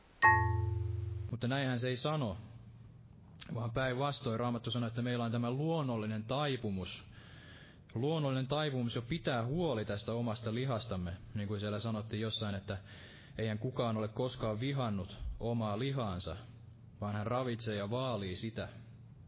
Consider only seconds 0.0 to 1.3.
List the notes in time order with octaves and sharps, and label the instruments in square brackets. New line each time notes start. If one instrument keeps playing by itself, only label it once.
[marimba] F2 A2 A#6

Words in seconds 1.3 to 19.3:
Mutta näinhän se ei sano, vaan päinvastoin Raamattu sanoo, että meillä on tämä luonnollinen taipumus. Luonnollinen taipumus jo pitää huoli tästä omasta lihastamme, niin kuin siellä sanottiin jossain, että eihän kukaan ole koskaan vihannut omaa lihaansa, vaan hän ravitsee ja vaalii sitä.